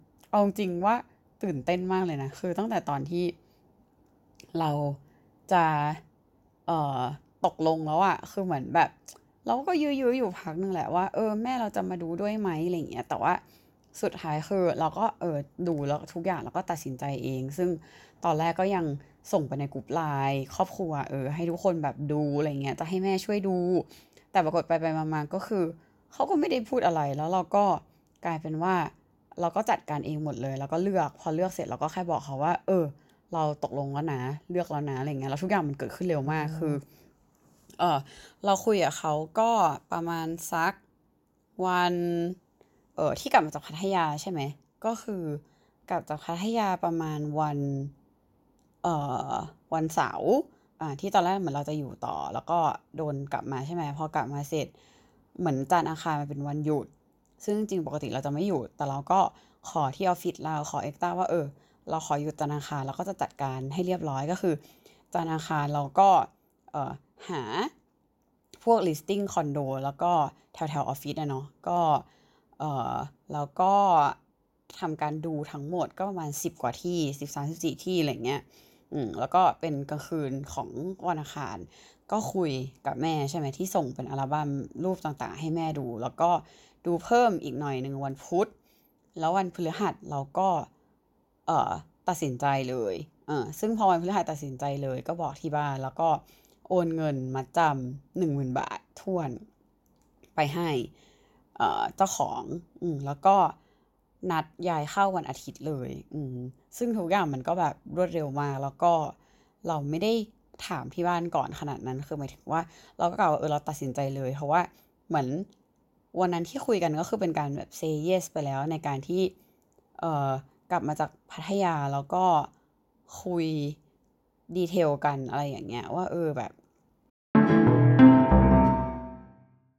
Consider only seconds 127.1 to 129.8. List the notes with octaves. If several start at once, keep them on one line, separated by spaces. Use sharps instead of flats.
D3 A3
E3
D3
B2
C3 C4
C3
C2
B2
C3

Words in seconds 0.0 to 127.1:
เอาจริงว่าตื่นเต้นมากเลยนะ คือตั้งแต่ตอนที่เราจะเอ่อตกลงแล้วอะคือเหมือนแบบเราก็ยื้อๆอยู่พักหนึ่งแหละว่าเออแม่เราจะมาดูด้วยไหมอะไรเงี้ย แต่ว่าสุดท้ายคือเราก็เออดูแล้วทุกอย่างเราก็ตัดสินใจเอง ซึ่งตอนแรกก็ยังส่งไปในกลุ่มไลน์ครอบครัวเออให้ทุกคนแบบดูอะไรเงี้ยจะให้แม่ช่วยดูแต่ปรากฏไปไปมาๆก็คือเขาก็ไม่ได้พูดอะไรแล้วเราก็กลายเป็นว่าเราก็จัดการเองหมดเลย แล้วก็เลือกพอเลือกเสร็จเราก็แค่บอกเขาว่า เออเราตกลงแล้วนะ เลือกแล้วนะอะไรเงี้ยแล้วทุกอย่างมันเกิดขึ้นเร็วมากคือเออเราคุยกับเขาก็ประมาณสักวันเออที่กลับมาจากพัทยาใช่ไหมก็คือกลับจากพัทยาประมาณวันเอ่อวันเสาร์อ่าที่ตอนแรกเหมือนเราจะอยู่ต่อ แล้วก็โดนกลับมาใช่ไหมพอกลับมาเสร็จเหมือนจันทร์อังคารมันเป็นวันหยุดซึ่งจริงปกติเราจะไม่หยุด แต่เราก็ขอที่ออฟฟิศเราขอเอ็กต้าว่าเออเราขอหยุดจันทร์อังคารเราก็จะจัดการให้เรียบร้อยก็คือจันทร์อังคารเราก็เอ่อหา พวก listing คอนโดแล้วก็ แถวๆออฟฟิศอะเนาะก็เอ่อแล้วก็ ทำการดูทั้งหมดก็ประมาณ 10 กว่าที่ 13-14 ที่อะไรเงี้ย อืมแล้วก็เป็นกลางคืนของวันอังคารก็คุยกับแม่ใช่ไหมที่ส่งเป็นอัลบั้มรูปต่างๆ ให้แม่ดู แล้วก็ดูเพิ่มอีกหน่อยหนึ่งวันพุธแล้ววันพฤหัสเราก็เอ่อตัดสินใจเลยเออซึ่งพอวันพฤหัสตัดสินใจเลยก็บอกที่บ้าน แล้วก็ โอนเงินมัดจำ10,000บาทถ้วน ไปให้เจ้าของอืแล้วก็นัดย้ายเข้าวันอาทิตย์เลยอืซึ่งทุกอย่างมันก็แบบรวดเร็วมาก แล้วก็เราไม่ได้ถามที่บ้านก่อนขนาดนั้นคือหมายถึงว่าเราก็กล่าวเออเราตัดสินใจเลย เพราะว่าเหมือน วันนั้นที่คุยกันก็คือเป็นการแบบ say yes ไปแล้วในการที่ เอ่อกลับมาจากพัทยาแล้วก็คุย detail กันอะไรอย่างเงี้ยว่าเออแบบ